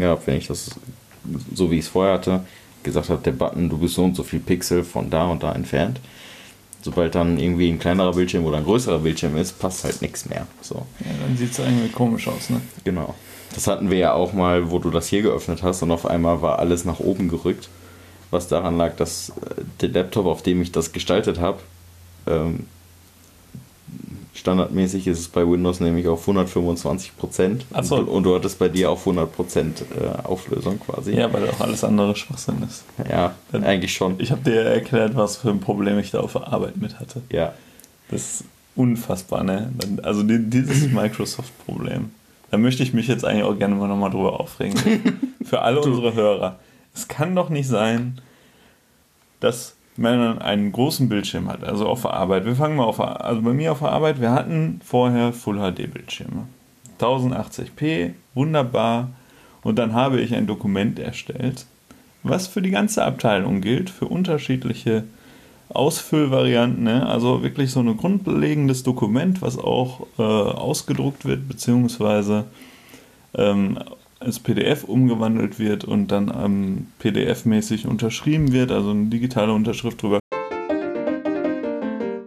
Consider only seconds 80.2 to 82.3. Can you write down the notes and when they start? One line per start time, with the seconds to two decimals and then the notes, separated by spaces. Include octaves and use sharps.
80.32 A4 C5
80.51 F4 A4
80.69 D#4 G4
80.81 D4 F4
80.95 A#3 D4
81.07 C4 D#4
81.25 D#4 G4
81.34 D4 F4
81.44 C4 D#4
81.63 A#3 D4
81.82 A3 C4
82.00 G3 A#3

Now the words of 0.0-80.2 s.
gehabt, wenn ich das so wie ich es vorher hatte, gesagt habe, der Button, du bist so und so viel Pixel von da und da entfernt sobald dann irgendwie ein kleinerer Bildschirm oder ein größerer Bildschirm ist, passt halt nichts mehr. So. Ja, dann sieht es irgendwie komisch aus, ne? Genau. Das hatten wir ja auch mal, wo du das hier geöffnet hast und auf einmal war alles nach oben gerückt. Was daran lag, dass äh, der Laptop, auf dem ich das gestaltet habe, ähm, Standardmäßig ist es bei Windows nämlich auf 125 Prozent. So. Und, du hattest bei dir auf 100 Prozent äh, Auflösung quasi. Ja, weil auch alles andere Schwachsinn ist. Ja, Dann, eigentlich schon. Ich habe dir erklärt, was für ein Problem ich da auf der Arbeit mit hatte. Ja. Das ist unfassbar, ne? Also dieses Microsoft-Problem. Da möchte ich mich jetzt eigentlich auch gerne mal nochmal drüber aufregen. für alle unsere Hörer. Es kann doch nicht sein, dass wenn man einen großen Bildschirm hat, also auf der Arbeit. Wir fangen mal auf, also bei mir auf der Arbeit, wir hatten vorher Full HD Bildschirme. 1080p, wunderbar. Und dann habe ich ein Dokument erstellt, was für die ganze Abteilung gilt, für unterschiedliche Ausfüllvarianten. Ne? Also wirklich so ein grundlegendes Dokument, was auch äh, ausgedruckt wird, beziehungsweise ähm, als PDF umgewandelt wird und dann ähm, PDF-mäßig unterschrieben wird, also eine digitale Unterschrift drüber